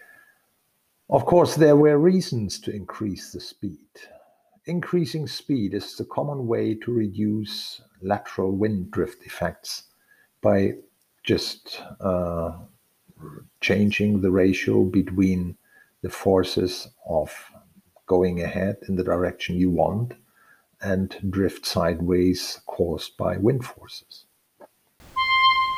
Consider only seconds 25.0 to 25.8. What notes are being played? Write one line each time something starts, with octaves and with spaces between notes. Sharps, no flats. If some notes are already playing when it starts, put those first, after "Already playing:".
C6